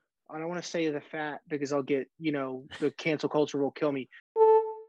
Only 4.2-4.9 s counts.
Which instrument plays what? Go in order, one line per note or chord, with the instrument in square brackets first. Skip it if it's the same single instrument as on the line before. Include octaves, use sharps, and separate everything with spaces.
[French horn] A4